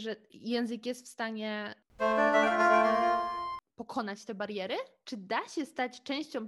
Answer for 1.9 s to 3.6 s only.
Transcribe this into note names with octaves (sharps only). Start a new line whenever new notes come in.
A3 C5
D4 D5
A3 E5
G5
F5
F4
F5
A3 G5
A#3 C6
F4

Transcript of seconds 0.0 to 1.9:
że język jest w stanie